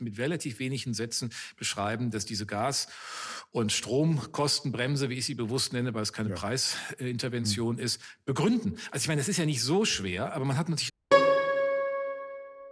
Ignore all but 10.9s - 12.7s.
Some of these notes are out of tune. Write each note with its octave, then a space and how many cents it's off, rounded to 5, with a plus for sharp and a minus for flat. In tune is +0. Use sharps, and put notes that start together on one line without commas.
C#5 -10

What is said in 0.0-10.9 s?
mit relativ wenigen Sätzen beschreiben, dass diese Gas- und Stromkostenbremse, wie ich sie bewusst nenne, weil es keine ja. Preisintervention ist, begründen. Also ich meine, das ist ja nicht so schwer, aber man hat natürlich